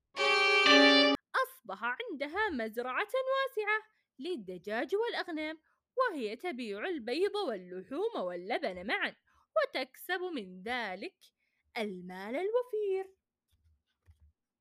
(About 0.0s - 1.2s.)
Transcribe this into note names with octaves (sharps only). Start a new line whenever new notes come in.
G4 G#4 C#5
C#4 G#4 D5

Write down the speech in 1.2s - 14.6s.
أصبح عندها مزرعة واسعة للدجاج والأغنام وهي تبيع البيض واللحوم واللبن معا وتكسب من ذلك المال الوفير.